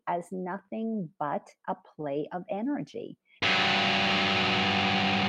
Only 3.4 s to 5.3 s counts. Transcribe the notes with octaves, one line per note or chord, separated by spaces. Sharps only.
G2 F#3